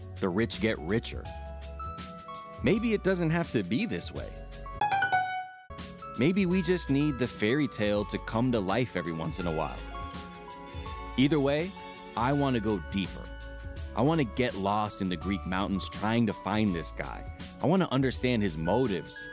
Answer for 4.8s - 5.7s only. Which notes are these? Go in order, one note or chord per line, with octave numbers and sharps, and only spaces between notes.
G#5
G5
F#6
F#5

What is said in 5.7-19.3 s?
Maybe we just need the fairy tale to come to life every once in a while. Either way, I want to go deeper. I want to get lost in the Greek mountains trying to find this guy. I want to understand his motives,